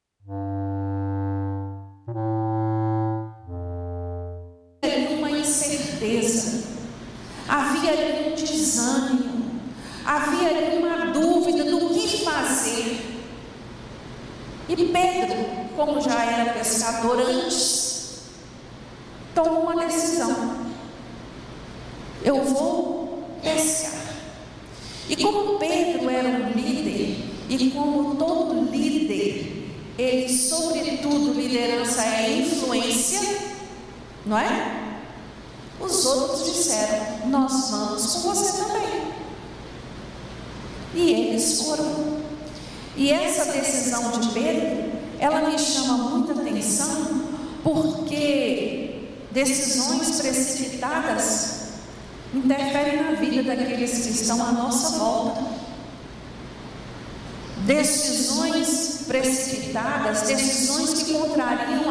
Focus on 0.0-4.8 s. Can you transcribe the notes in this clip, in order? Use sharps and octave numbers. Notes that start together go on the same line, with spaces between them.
G2
A#2
A2
F2